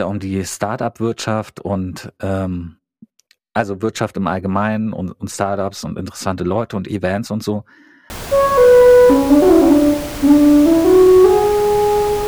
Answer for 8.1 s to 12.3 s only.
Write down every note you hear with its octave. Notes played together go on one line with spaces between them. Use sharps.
C#5
C#5
B4
B4
C#4
D4
F#4
E4
C#4
D4
C#4
D4
E4
F#4
F#4
G#4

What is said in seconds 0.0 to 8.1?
um die Start-up-Wirtschaft und ähm, also Wirtschaft im Allgemeinen und, und Startups und interessante Leute und Events und so